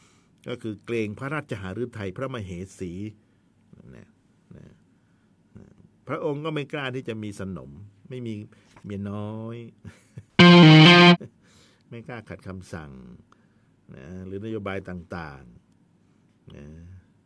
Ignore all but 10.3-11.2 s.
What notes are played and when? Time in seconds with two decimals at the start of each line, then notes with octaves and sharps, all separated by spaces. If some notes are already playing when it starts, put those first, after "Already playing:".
10.40 F3
10.63 D#3
10.86 F3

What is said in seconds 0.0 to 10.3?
ก็คือเกรงพระราชหฤทัยพระมเหสีนะนะพระองค์ก็ไม่กล้าที่จะมีสนมไม่มีเมียน้อย